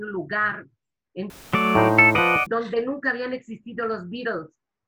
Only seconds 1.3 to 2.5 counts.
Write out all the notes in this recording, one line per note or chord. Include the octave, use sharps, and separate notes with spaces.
F#3 A3 D5
A2 D#4 C5
A4
F3 B4 D5 D#5 F#5